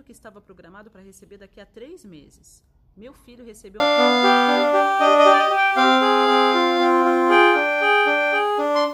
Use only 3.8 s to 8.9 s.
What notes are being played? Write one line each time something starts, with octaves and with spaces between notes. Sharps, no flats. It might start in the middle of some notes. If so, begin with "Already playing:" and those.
Already playing: D4 F5
B3
G4
D4
G4
D4 D#5
D#5
G4
D5
D#5
G4
G5
C4 F5
G#4
C4
F4
C4
F4
G#4 G5
D4
G#4
D4
G#4
D4
C6